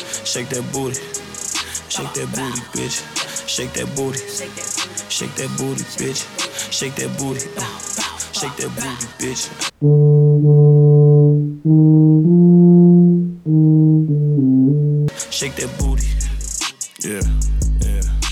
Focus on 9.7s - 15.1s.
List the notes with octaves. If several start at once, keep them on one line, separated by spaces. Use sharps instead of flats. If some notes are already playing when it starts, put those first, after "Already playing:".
D3
D3
D#3
F3
D#3
D3
C3
D3